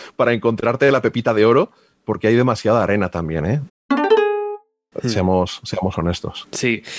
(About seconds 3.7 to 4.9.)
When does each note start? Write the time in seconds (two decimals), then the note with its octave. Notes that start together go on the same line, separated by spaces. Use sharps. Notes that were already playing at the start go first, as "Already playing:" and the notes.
3.90 C#4
3.97 D4
4.04 G4
4.10 A4
4.17 G#4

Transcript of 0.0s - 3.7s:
para encontrarte la pepita de oro, porque hay demasiada arena también, ¿eh?